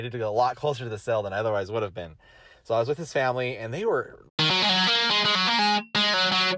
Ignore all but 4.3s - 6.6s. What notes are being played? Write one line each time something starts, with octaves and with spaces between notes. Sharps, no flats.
D#3
F#3
G#3
F#3
A#3
G#3
G#3
F#3
A#3
G#3
G#3
F#3
F#3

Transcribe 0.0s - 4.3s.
did get a lot closer to the sale than I otherwise would have been. So I was with his family, and they were